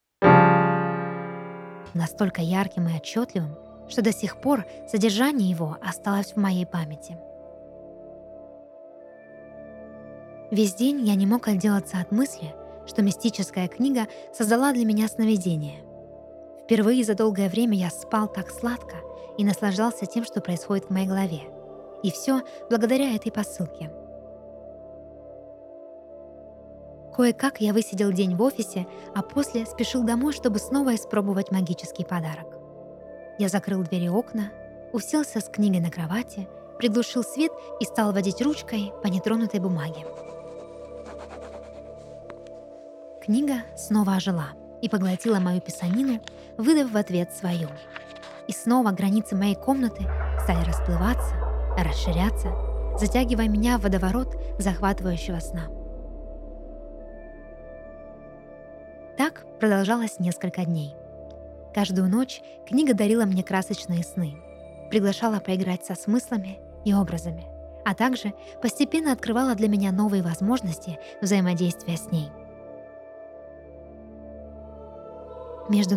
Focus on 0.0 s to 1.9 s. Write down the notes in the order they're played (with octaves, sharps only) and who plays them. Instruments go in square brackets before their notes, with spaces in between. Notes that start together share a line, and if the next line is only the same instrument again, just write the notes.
[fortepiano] C#3 F3 G3